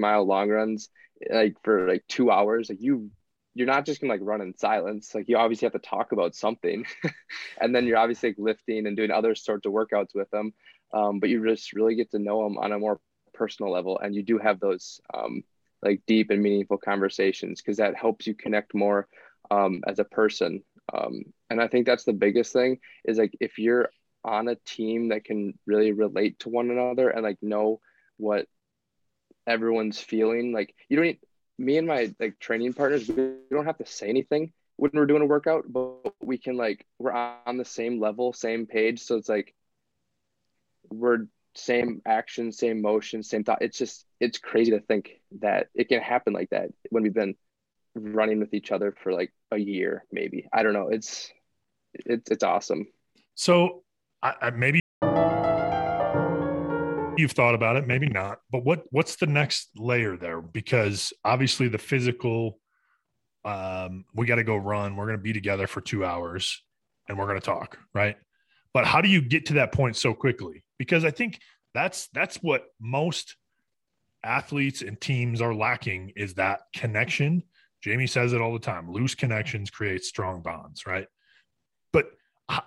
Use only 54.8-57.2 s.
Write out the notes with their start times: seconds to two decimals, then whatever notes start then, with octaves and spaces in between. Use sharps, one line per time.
55.02 A#1 A2 E3 D5
55.16 E5
55.30 F5
55.44 E5
55.58 F5
55.72 G5
55.86 F5
56.00 D5
56.14 E2 D3 F3 A#4
56.42 C#5
56.70 A#4
56.98 A4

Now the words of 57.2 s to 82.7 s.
you've thought about it, maybe not. But what what's the next layer there? Because obviously the physical um, we got to go run. We're going to be together for two hours and we're going to talk, right? But how do you get to that point so quickly? Because I think that's that's what most athletes and teams are lacking is that connection. Jamie says it all the time. Loose connections create strong bonds, right? But h-